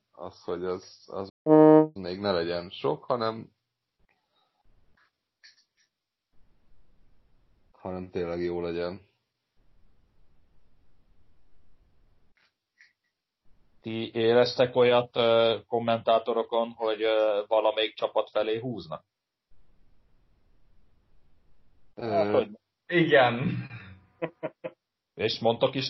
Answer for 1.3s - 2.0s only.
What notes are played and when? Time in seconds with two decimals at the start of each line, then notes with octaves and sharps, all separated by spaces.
1.47 D#3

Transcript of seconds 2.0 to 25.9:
még ne legyen sok, hanem hanem tényleg jó legyen. Ti éreztek olyat kommentátorokon, hogy valamelyik csapat felé húznak? Hát, Igen. És mondtok is